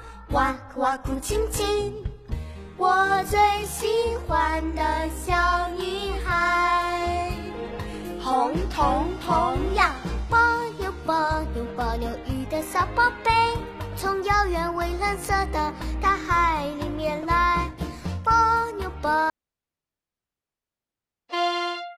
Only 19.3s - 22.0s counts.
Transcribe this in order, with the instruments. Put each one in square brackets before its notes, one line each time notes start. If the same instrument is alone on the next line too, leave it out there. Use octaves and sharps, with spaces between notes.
[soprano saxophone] F4 [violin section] F5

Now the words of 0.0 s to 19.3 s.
哇哭哇哭亲亲，我最喜欢的小女孩。红彤彤呀，波妞波妞波妞鱼的小宝贝，从遥远蔚蓝色的大海里面来。波妞波